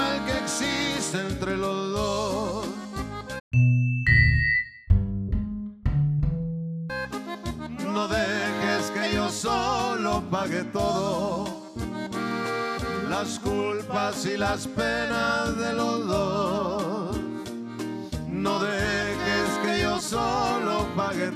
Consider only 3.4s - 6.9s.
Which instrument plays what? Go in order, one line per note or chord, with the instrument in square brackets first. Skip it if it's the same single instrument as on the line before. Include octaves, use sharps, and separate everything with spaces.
[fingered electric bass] B2 [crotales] E7
[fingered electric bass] F1 D2 A#2 [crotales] A#6 B6
[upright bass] G2
G#3
D3
E3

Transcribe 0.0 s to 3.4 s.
mal que existe entre los dos.